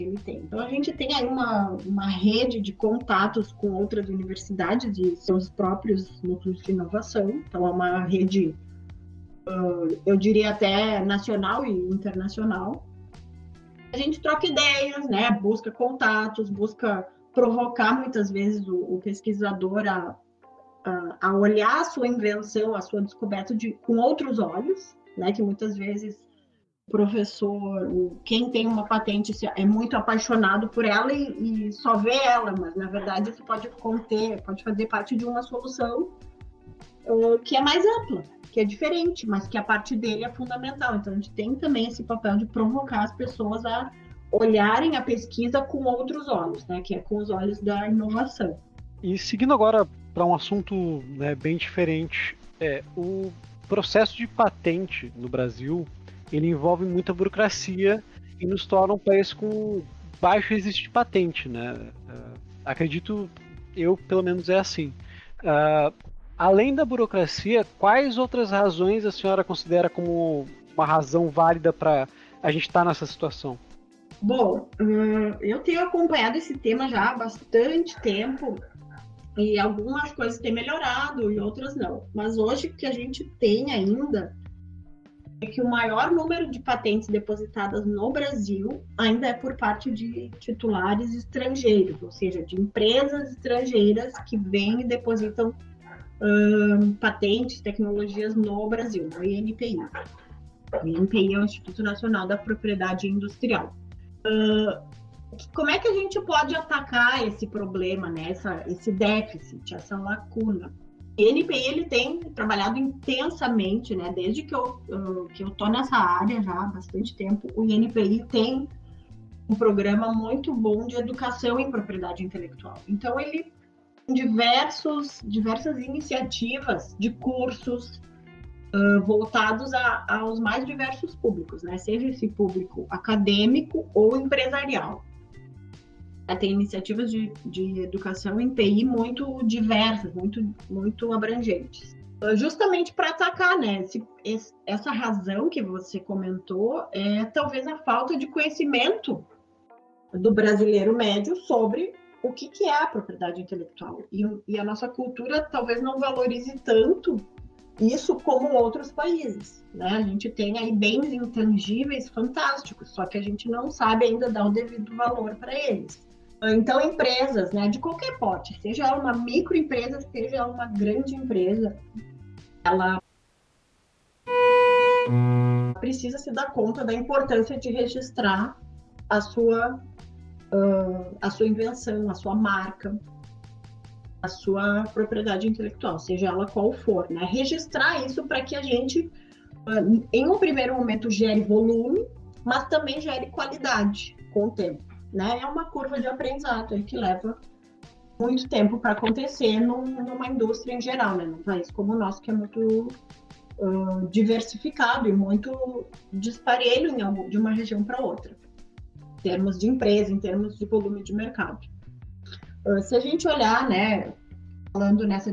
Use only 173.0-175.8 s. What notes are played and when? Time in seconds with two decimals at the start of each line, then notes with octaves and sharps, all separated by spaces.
174.31 B4
175.10 B2